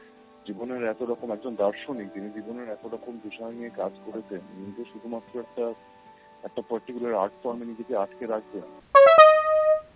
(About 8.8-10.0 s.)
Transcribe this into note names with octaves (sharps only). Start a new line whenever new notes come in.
C#5
E5
D#5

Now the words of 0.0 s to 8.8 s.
জীবনের এত রকম একজন দার্শনিক, যিনি জীবনের এত রকম বিষয় নিয়ে কাজ করেছেন নিজে শুধুমাত্র একটা একটা পার্টিকুলার আর্ট ফর্মে নিজেকে আটকে রাখবেন,